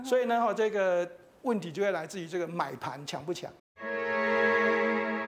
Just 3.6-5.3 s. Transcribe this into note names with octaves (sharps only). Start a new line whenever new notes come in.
A3 E4 G#4 A#4 C#5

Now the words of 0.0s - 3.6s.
所以呢，哈，这个。问题就会来自于这个买盘强不强？